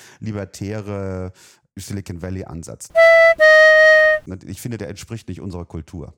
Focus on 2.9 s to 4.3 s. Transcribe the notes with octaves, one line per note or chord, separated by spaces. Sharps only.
E5
D#5